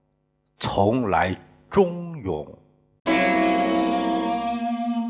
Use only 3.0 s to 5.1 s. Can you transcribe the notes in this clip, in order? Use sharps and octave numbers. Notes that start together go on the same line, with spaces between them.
C2 F#3 A#3 C#4 E4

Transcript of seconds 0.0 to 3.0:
从来忠勇